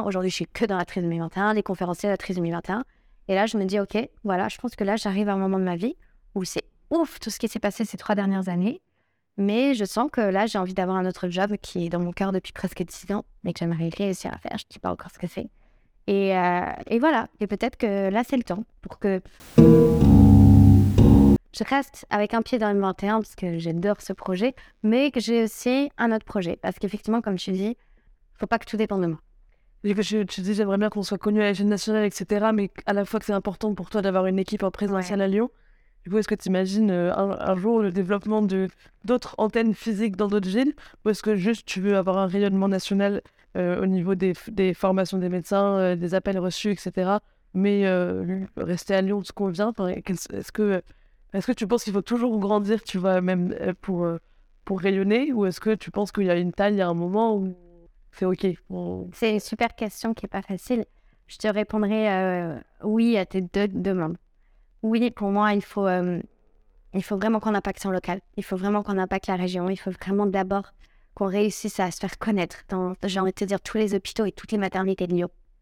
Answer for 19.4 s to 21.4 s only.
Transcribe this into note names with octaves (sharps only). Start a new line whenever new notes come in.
D#1 E3 A#3
G1 C#2
G#1 C#2 A#2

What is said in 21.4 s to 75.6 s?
je reste avec un pied dans le 21 parce que j'adore ce projet, mais que j'ai aussi un autre projet. Parce qu'effectivement, comme tu dis, faut pas que tout dépende de moi. Je, tu dis, j'aimerais bien qu'on soit connu à l'échelle nationale, etc. Mais à la fois que c'est important pour toi d'avoir une équipe en présentiel à Lyon, du coup, est-ce que tu imagines euh, un, jour le développement d'autres antennes physiques dans d'autres villes? Ou est-ce que juste tu veux avoir un rayonnement national euh, au niveau des, des, formations des médecins, euh, des appels reçus, etc. Mais rester à Lyon te convient Est-ce que, est que tu penses qu'il faut toujours grandir, tu vois, même pour, pour rayonner? Ou est-ce que tu penses qu'il y a une taille, il y a un moment où c'est OK? C'est une super question qui n'est pas facile. Je te répondrai oui à tes deux demandes oui, pour moi, il faut, euh, il faut vraiment qu'on impacte son local. Il faut vraiment qu'on impacte la région. Il faut vraiment d'abord qu'on réussisse à se faire connaître dans, j'ai envie de te dire, tous les hôpitaux et toutes les maternités de Lyon.